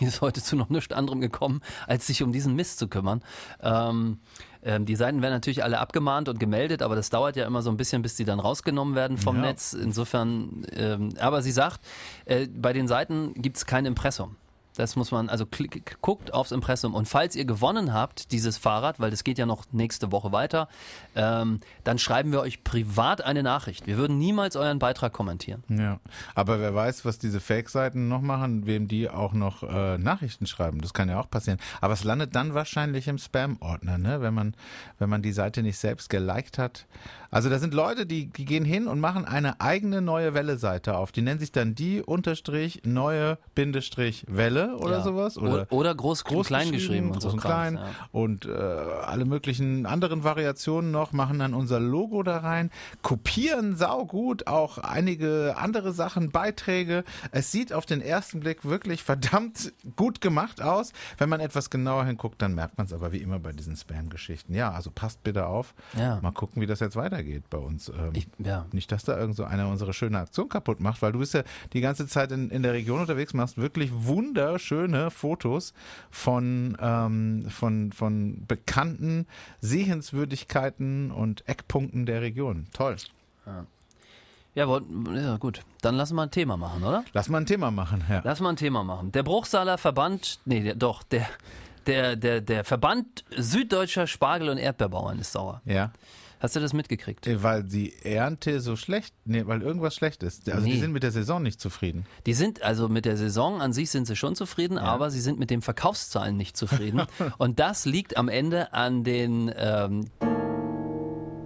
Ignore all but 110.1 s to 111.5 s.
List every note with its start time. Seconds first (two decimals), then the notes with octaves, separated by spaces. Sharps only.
110.21 D#2 A2 D#3 A#3 C#4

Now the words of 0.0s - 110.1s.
ist heute zu noch nichts anderem gekommen, als sich um diesen Mist zu kümmern. Ähm, ähm, die Seiten werden natürlich alle abgemahnt und gemeldet, aber das dauert ja immer so ein bisschen, bis die dann rausgenommen werden vom Ja. Netz. Insofern, ähm, aber sie sagt, äh, bei den Seiten gibt es kein Impressum. Das muss man, also klick, guckt aufs Impressum. Und falls ihr gewonnen habt, dieses Fahrrad, weil das geht ja noch nächste Woche weiter, ähm, dann schreiben wir euch privat eine Nachricht. Wir würden niemals euren Beitrag kommentieren. Ja, aber wer weiß, was diese Fake-Seiten noch machen, wem die auch noch äh, Nachrichten schreiben. Das kann ja auch passieren. Aber es landet dann wahrscheinlich im Spam-Ordner, ne? wenn man wenn man die Seite nicht selbst geliked hat. Also da sind Leute, die, die gehen hin und machen eine eigene neue Welle-Seite auf. Die nennen sich dann die unterstrich neue Bindestrich Welle oder Ja. sowas Oder, oder groß, groß klein geschrieben und groß so. und klein ja. und äh, alle möglichen anderen Variationen noch, machen dann unser Logo da rein, kopieren saugut auch einige andere Sachen, Beiträge. Es sieht auf den ersten Blick wirklich verdammt gut gemacht aus. Wenn man etwas genauer hinguckt, dann merkt man es aber wie immer bei diesen Spam-Geschichten. Ja, also passt bitte auf. Ja. Mal gucken, wie das jetzt weitergeht bei uns. Ähm, Ich, ja. nicht, dass da irgend so einer unsere schöne Aktion kaputt macht, weil du bist ja die ganze Zeit in, in der Region unterwegs, machst wirklich wunderschöne Fotos von, ähm, von, von bekannten Sehenswürdigkeiten und Eckpunkten der Region. Toll. Ja, ja, gut. Dann lassen wir ein Thema machen, oder? Lass mal ein Thema machen, ja. Lass mal ein Thema machen. Der Bruchsaler Verband, nee, der, doch, der, der, der, der Verband Süddeutscher Spargel- und Erdbeerbauern ist sauer. Ja. Hast du das mitgekriegt? Äh, Weil die Ernte so schlecht, nee, weil irgendwas schlecht ist. Also die Nee. sind mit der Saison nicht zufrieden. Die sind, also mit der Saison an sich sind sie schon zufrieden, aber sie sind mit den Verkaufszahlen nicht zufrieden. und das liegt am Ende an den ähm,